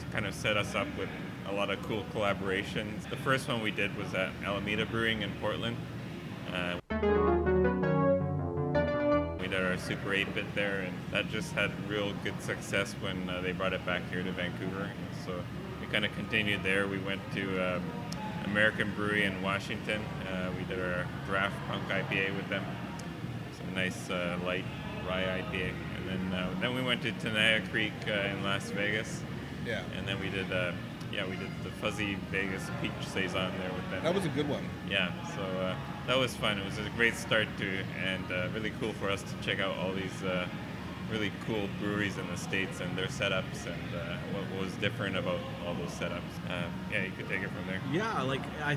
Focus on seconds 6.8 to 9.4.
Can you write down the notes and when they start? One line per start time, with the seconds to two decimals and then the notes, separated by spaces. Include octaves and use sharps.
6.90 D#2 A3 A4
7.02 G#3 G#4
7.09 D3
7.15 F#3 F#4
7.27 D#2 F3 F4
7.46 D3 F#3 F#4
7.64 F#2 B3 B4
7.82 D#3 C#4 C#5
8.02 F#2
8.20 D3
8.39 F2
8.57 D3
8.75 E2 D4 D5
8.87 D4 D5
8.94 B2
9.00 D4 D5
9.12 E2 D4 D5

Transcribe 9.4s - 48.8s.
we did our Super 8 bit there, and that just had real good success when uh, they brought it back here to Vancouver. So we kind of continued there. We went to um, American Brewery in Washington. Uh, we did our draft punk IPA with them some nice uh, light rye IPA, and then uh, then we went to Tenaya Creek uh, in Las Vegas. Yeah. And then we did uh, yeah we did the fuzzy Vegas peach saison there with them. That was a good one. Yeah, so uh, that was fun. It was a great start to, and uh, really cool for us to check out all these uh, really cool breweries in the states and their setups and uh, what was different about all those setups. Uh, yeah, you could take it from there. Yeah, like I